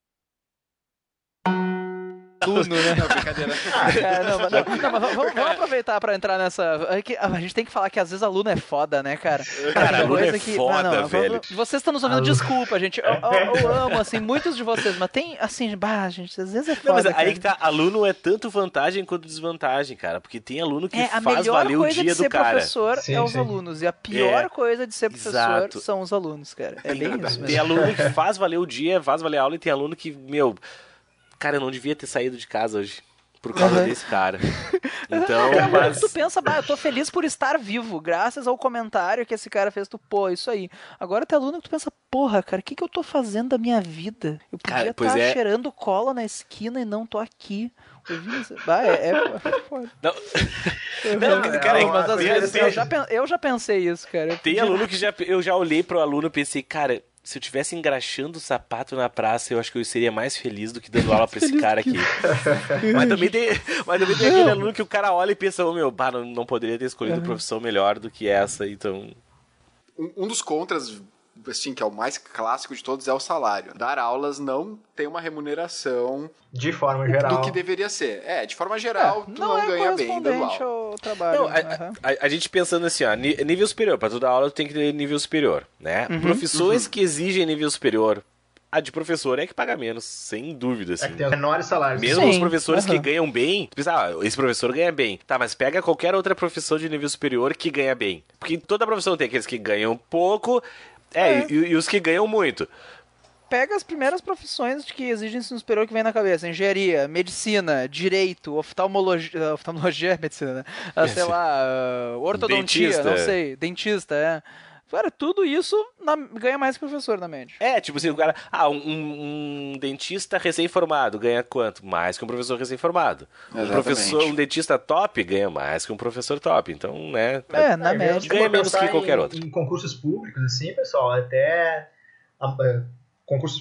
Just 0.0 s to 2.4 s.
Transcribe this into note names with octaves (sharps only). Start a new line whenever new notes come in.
F#3